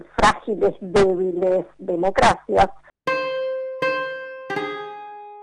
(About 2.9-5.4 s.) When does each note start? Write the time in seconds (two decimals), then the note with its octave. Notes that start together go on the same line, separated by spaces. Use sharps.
3.07 C5
3.82 C5
4.50 G4
4.56 G#4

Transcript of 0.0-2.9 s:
frágiles, débiles democracias,